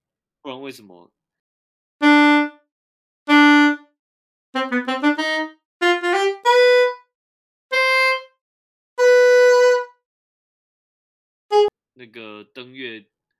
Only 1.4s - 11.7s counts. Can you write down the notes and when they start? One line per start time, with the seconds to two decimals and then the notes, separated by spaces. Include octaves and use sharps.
2.02 D4
3.29 D4
4.55 C4
4.72 B3
4.87 C4
5.03 D4
5.18 D#4
5.82 F4
6.03 F4
6.14 G4
6.45 B4
7.73 C5
8.99 B4
11.52 G#4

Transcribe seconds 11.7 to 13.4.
那个登月